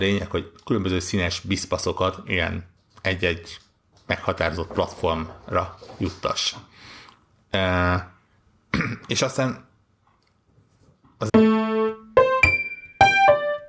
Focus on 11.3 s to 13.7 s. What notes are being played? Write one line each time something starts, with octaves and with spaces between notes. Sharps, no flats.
A3
C5
D7
G5
D5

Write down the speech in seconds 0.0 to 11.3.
lényeg, hogy különböző színes biszpaszokat, ilyen egy-egy meghatározott platformra juttass. És aztán az